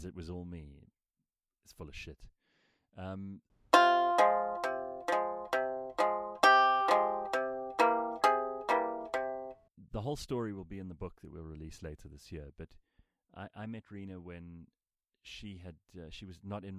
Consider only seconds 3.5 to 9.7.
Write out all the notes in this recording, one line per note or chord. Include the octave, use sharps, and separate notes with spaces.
C3 F4
F3 G#3
C3
F3 G#3
C3
F3 G#3
C3 G4
F3 G#3
C3
E3 G3 A#3
C3 G#4
E3 G3 A#3
C3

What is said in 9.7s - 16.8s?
the whole story will be in the book that we'll release later this year. But I, I met Rina when she had uh, she was not in